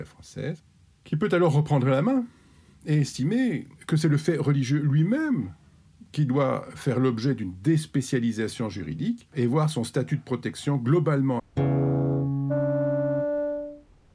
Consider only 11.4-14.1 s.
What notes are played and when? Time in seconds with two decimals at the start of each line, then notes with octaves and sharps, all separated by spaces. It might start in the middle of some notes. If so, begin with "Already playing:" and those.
11.57 E2 C#3
12.51 D4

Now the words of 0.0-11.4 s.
la française, qui peut alors reprendre la main et estimer que c'est le fait religieux lui-même qui doit faire l'objet d'une déspécialisation juridique et voir son statut de protection globalement